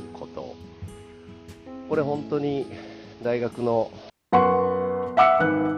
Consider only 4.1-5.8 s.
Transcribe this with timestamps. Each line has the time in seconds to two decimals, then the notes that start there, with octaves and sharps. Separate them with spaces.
4.32 F#2 B3 F#5 C6 C#6
5.17 E5 F#5 D6 E6 C#7
5.40 G#1 B4 F#6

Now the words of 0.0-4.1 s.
こと。これ本当に大学の